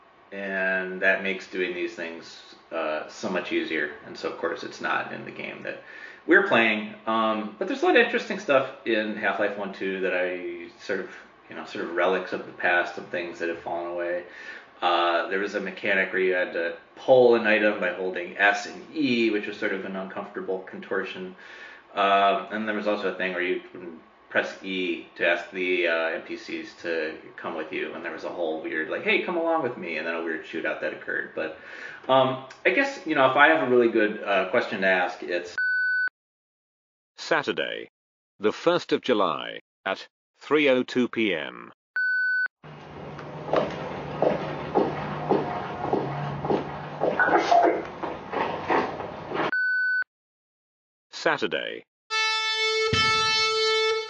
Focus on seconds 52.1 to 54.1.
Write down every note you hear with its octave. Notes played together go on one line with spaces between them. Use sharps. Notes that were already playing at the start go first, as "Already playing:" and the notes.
Already playing: A4
A4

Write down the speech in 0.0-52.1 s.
And that makes doing these things uh, so much easier. And so, of course, it's not in the game that we're playing. Um, but there's a lot of interesting stuff in Half Life 1 2 that I sort of, you know, sort of relics of the past and things that have fallen away. Uh, there was a mechanic where you had to pull an item by holding S and E, which was sort of an uncomfortable contortion. Uh, and there was also a thing where you press E to ask the uh, NPCs to come with you, and there was a whole weird like, "Hey, come along with me," and then a weird shootout that occurred. But um, I guess you know if I have a really good uh, question to ask, it's Saturday, the first of July at 3:02 p.m. Saturday,